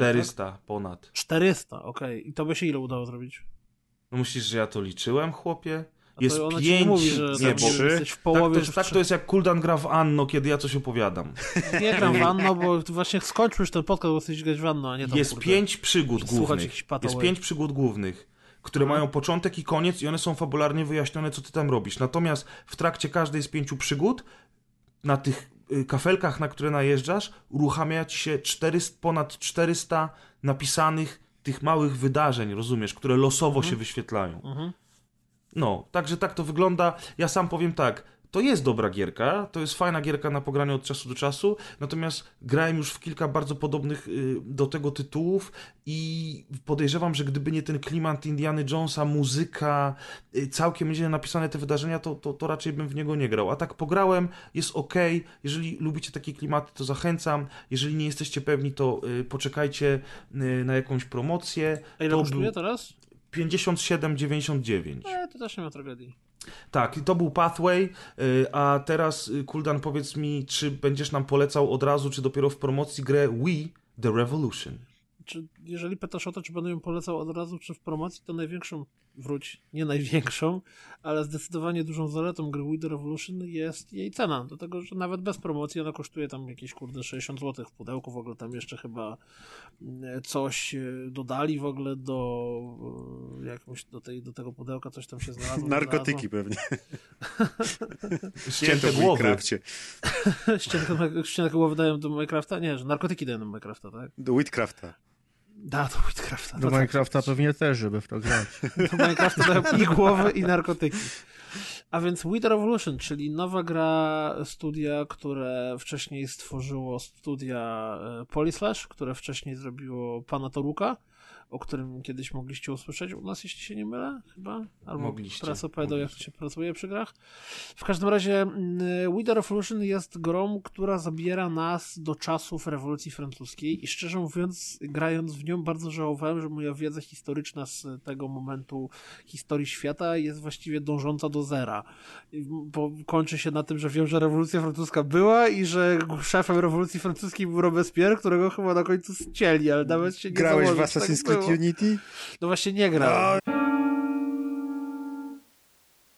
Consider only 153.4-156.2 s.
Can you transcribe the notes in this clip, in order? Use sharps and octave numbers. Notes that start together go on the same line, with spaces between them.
A#3 C#4 D4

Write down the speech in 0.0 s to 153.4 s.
400 Tak? ponad. 400, okej. I to by się ile udało zrobić? No myślisz, że ja to liczyłem, chłopie? Jest ona pięć... nie mówi, że nie, bo... jesteś w Tak połowie. to, jest, tak to jest jak Kuldan gra w Anno, kiedy ja coś opowiadam. Nie gram w Anno, bo właśnie skończmy już ten podcast, bo chcesz grać w Anno, a nie tam, Jest kurde, pięć przygód głównych. Jest pięć przygód głównych, które mają początek i koniec i one są fabularnie wyjaśnione, co ty tam robisz. Natomiast w trakcie każdej z pięciu przygód na tych y, kafelkach, na które najeżdżasz, uruchamia ci się 400, ponad 400 napisanych tych małych wydarzeń, rozumiesz, które losowo się wyświetlają. No, także tak to wygląda. Ja sam powiem tak, to jest dobra gierka, to jest fajna gierka na pogranie od czasu do czasu, natomiast grałem już w kilka bardzo podobnych y, do tego tytułów i podejrzewam, że gdyby nie ten klimat Indiana Jonesa, muzyka, y, całkiem nieźle napisane te wydarzenia, to, to, to raczej bym w niego nie grał. A tak pograłem, jest ok, jeżeli lubicie takie klimaty, to zachęcam, jeżeli nie jesteście pewni, to y, poczekajcie na jakąś promocję. A ile to kosztuje był teraz? 57,99. Nie, to też nie ma tragedii. Tak, i to był Pathway, y, a teraz y, Kuldan powiedz mi, czy będziesz nam polecał od razu, czy dopiero w promocji grę We The Revolution. czy jeżeli pytasz o to, czy będę ją polecał od razu, czy w promocji, to największą, wróć, nie największą, ale zdecydowanie dużą zaletą gry Wii The Revolution jest jej cena, do tego, że nawet bez promocji ona kosztuje tam jakieś, kurde, 60 zł w pudełku, w ogóle tam jeszcze chyba mm, coś e, dodali w ogóle do e, jakąś, do, tej, do tego pudełka, coś tam się znalazło. Narkotyki pewnie. Ścięte w. Minecrafcie. Ścięte, głowy dają do Minecrafta? Nie, że narkotyki dają do Minecrafta, tak? Do Whitcrafta. Da, do Minecrafta. Do tak. Minecrafta pewnie też, żeby w to grać. Do Minecrafta i głowy, i narkotyki. A więc We The Revolution, czyli nowa gra studia, które wcześniej stworzyło studia e, Polislash, które wcześniej zrobiło Pana Toruka, o którym kiedyś mogliście usłyszeć u nas, jeśli się nie mylę, chyba? Albo Mogliście, teraz opowiadał, jak się pracuje przy grach. W każdym razie mm, We The Revolution jest grą, która zabiera nas do czasów rewolucji francuskiej i szczerze mówiąc, grając w nią bardzo żałowałem, że moja wiedza historyczna z tego momentu historii świata jest właściwie dążąca do zera. Bo kończy się na tym, że wiem, że rewolucja francuska była i że szefem rewolucji francuskiej był Robespierre, którego chyba na końcu ścieli, ale nawet się nie Grałeś w założę, czy Assassin's tak Unity? No właśnie nie grałem.